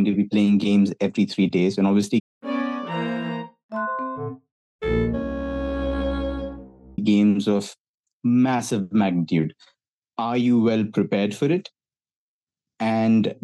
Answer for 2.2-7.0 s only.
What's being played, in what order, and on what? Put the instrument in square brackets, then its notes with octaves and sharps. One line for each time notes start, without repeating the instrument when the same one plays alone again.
[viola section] B3 C#4 D5
E3 A#3 C5 A#5
[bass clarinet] A3 [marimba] E5 C6 F#6
[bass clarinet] C5
[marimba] C4
[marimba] A#2 [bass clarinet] D3
[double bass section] A#1 D#2 [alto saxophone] A4
[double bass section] C2 [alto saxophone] C#4